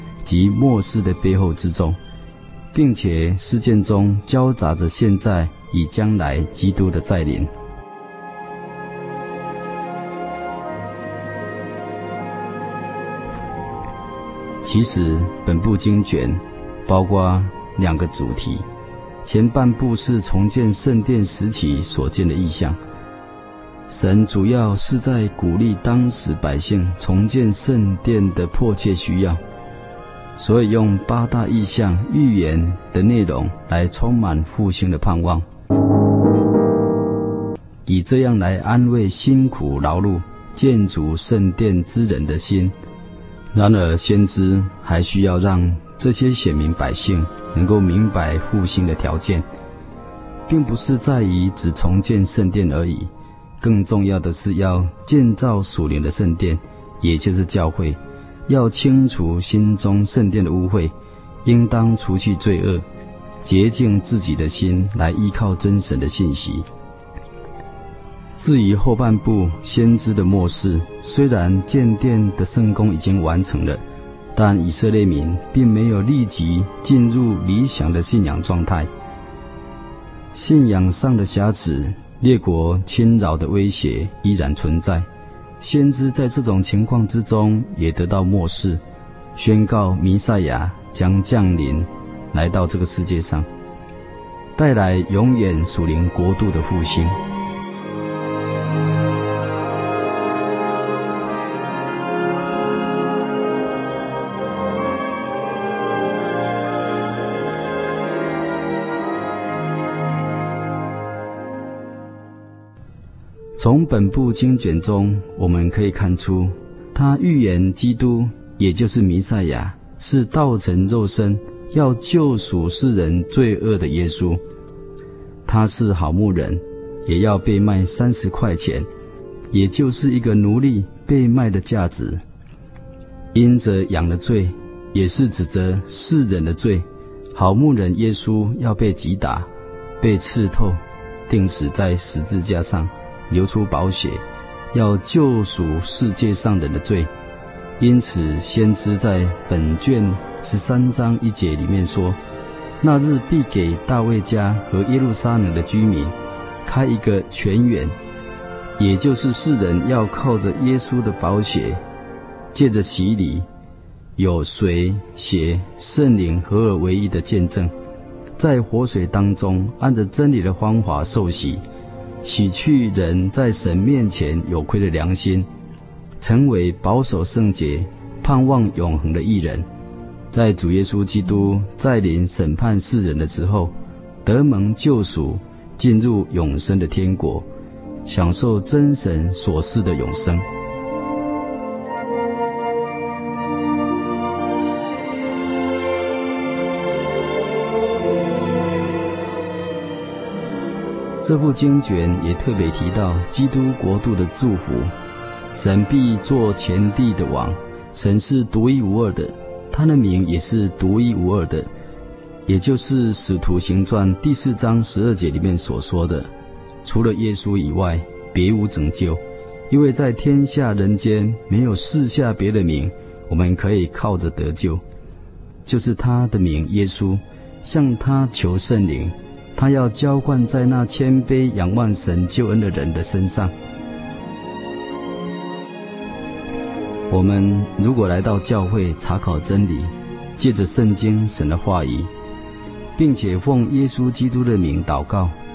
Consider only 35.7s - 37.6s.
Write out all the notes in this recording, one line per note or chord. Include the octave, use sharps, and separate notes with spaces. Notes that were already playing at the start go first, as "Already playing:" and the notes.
Already playing: G#1 F#2 D#3 G#3 C#4
G#1 F#2 D#3 G#3 C#4
A2 E3 G3 A#3 D#4
A2 E3 G3 A#3 D#4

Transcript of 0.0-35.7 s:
及末世的背后之中，并且事件中交杂着现在与将来基督的再临。其实，本部经卷包括两个主题，前半部是重建圣殿时期所见的异象。神主要是在鼓励当时百姓重建圣殿的迫切需要，所以用八大异象预言的内容来充满复兴的盼望，